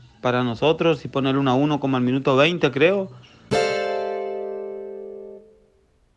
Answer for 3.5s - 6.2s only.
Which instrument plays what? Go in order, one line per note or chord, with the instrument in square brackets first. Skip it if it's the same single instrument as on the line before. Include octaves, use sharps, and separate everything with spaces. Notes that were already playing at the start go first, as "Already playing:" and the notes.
[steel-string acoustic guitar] G#3 G4 A4 C5 D5 F5